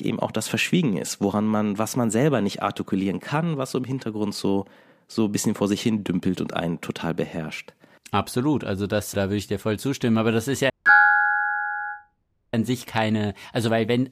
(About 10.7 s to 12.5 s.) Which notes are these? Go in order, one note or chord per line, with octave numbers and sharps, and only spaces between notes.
G#5 F6 F#6 G#6